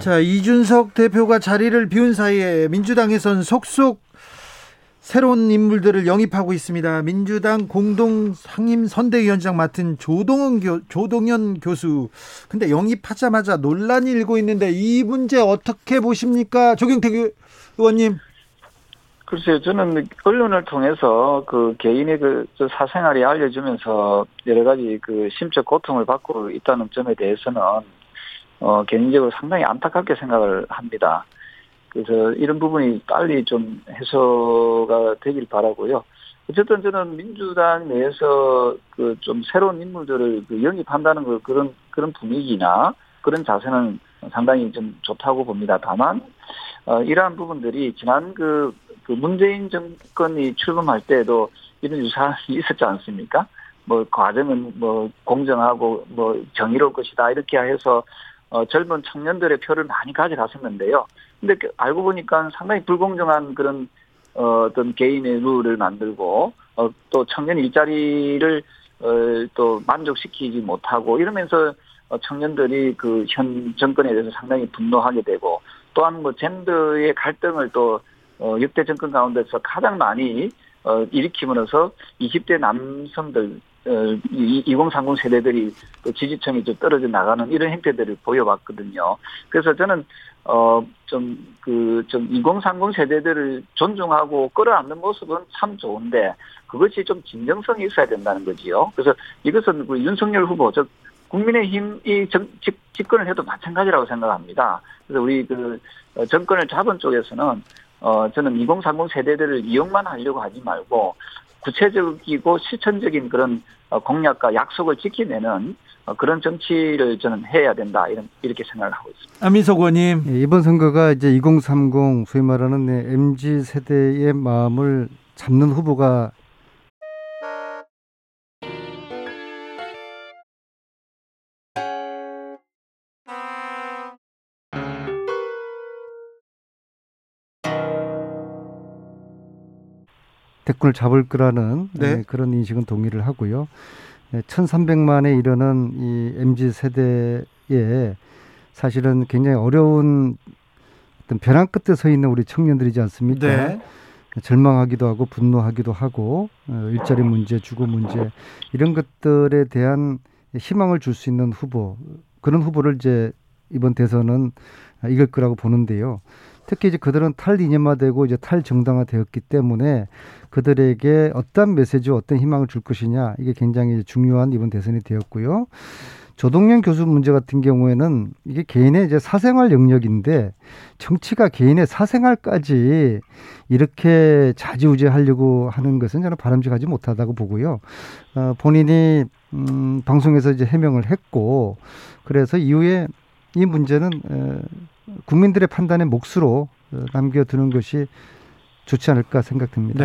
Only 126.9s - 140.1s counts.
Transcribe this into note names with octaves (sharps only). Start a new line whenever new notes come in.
D#5
D4 A#4 C#5
D#2 B2 F3 D4 A#4
B3 F4 A4
G#6
F#4 F5
D5
C#4 G#4 F#5 G5
B3 C4
D2 C#3
G4
A#4 B4 C#6 F#6
F#2 B2 D#3 F4 F#4